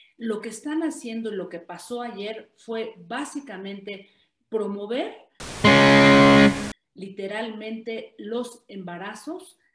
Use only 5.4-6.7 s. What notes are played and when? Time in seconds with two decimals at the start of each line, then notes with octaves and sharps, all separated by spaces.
5.65 G#3 C#4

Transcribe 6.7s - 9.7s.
literalmente los embarazos